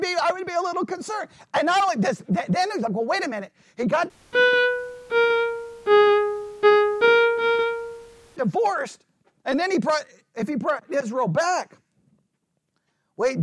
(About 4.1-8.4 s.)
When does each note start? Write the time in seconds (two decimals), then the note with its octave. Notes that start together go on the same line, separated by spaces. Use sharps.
4.35 B4
5.12 A#4
5.88 G#4
6.63 G#4
7.02 A#4
7.39 A#4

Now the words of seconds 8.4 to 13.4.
divorced, and then he brought, if he brought Israel back, wait,